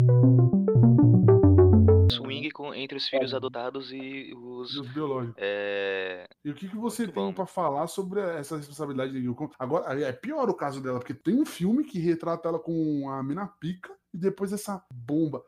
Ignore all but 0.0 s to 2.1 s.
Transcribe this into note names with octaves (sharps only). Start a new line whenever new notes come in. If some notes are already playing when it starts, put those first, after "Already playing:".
Already playing: B2
B4
C4
F4
G3
A4
A#2
B2 A#3
A#2 D4
F#3
A2
G4
F#2 D4
F#4
A3
A4